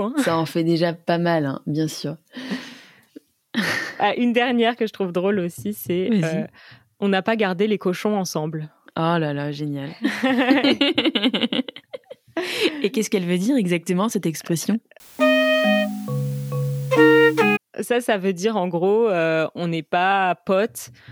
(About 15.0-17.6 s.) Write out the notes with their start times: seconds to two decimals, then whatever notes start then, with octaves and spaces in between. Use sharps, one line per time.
15.19 C4 D#5
15.64 G#3
16.08 C#3
16.52 C#3
16.91 C5
16.96 D#4 A#4
17.37 A#4
17.41 G#3 G#4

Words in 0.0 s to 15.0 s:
Hein. ça en fait déjà pas mal, hein, bien sûr. Ah, une dernière que je trouve drôle aussi, c'est on n'a pas gardé les cochons ensemble. Oh là là, génial. Et qu'est-ce qu'elle veut dire exactement, cette expression?